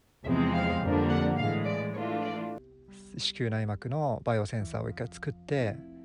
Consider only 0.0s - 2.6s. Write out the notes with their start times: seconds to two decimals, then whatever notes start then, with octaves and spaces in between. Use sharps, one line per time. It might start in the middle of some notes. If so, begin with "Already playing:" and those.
0.24 E2 C3 F3 G#3 C4 E5
0.53 F5
0.81 F2 D3 G3 A#3 D4
1.09 F#5
1.37 A2 E3 G#3 F5
1.65 D5
1.93 E3 A3 D4 F4 C#5
2.22 D5